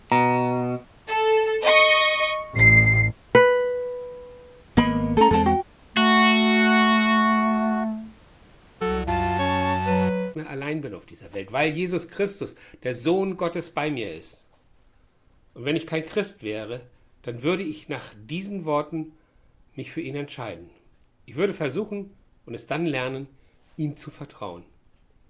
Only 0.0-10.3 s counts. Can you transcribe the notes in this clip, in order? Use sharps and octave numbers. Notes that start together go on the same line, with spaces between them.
B2 A#5
A4
D#5 C#6
A1 C7
B4
G#1 A#3 B3 D#5 B5
A3 C#4 A4 A#5
E2 G#3 C4 A4 A5
F#4 G5
A3 F#4
C2 F#3 A4
F#2 F4 A5
C#4 C#5
F#3 B4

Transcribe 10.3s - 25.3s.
mehr allein bin auf dieser Welt, weil Jesus Christus, der Sohn Gottes, bei mir ist. Und wenn ich kein Christ wäre, dann würde ich nach diesen Worten mich für ihn entscheiden. Ich würde versuchen und es dann lernen, ihm zu vertrauen.